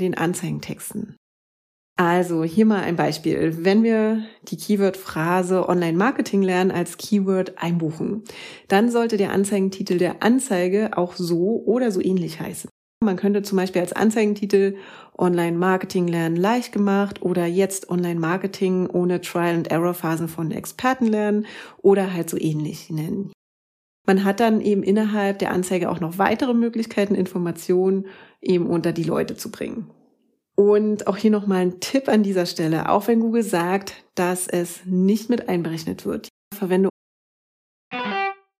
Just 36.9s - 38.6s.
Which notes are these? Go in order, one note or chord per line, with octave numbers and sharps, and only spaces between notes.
B3
B4
G#3
G4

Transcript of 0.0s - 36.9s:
den Anzeigentexten. Also hier mal ein Beispiel. Wenn wir die Keyword-Phrase Online-Marketing lernen als Keyword einbuchen, dann sollte der Anzeigentitel der Anzeige auch so oder so ähnlich heißen. Man könnte zum Beispiel als Anzeigentitel Online-Marketing lernen leicht gemacht oder jetzt Online-Marketing ohne Trial-and-Error-Phasen von Experten lernen oder halt so ähnlich nennen. Man hat dann eben innerhalb der Anzeige auch noch weitere Möglichkeiten, Informationen eben unter die Leute zu bringen. Und auch hier nochmal ein Tipp an dieser Stelle. Auch wenn Google sagt, dass es nicht mit einberechnet wird, verwende